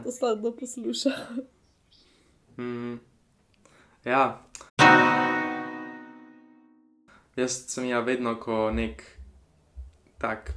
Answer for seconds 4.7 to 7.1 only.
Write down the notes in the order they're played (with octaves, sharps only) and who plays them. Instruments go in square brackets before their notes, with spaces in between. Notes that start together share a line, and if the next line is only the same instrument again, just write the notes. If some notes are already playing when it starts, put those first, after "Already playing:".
[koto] B3 C4 D#4 F#4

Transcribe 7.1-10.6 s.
jaz sem ja vedno, ko nek tak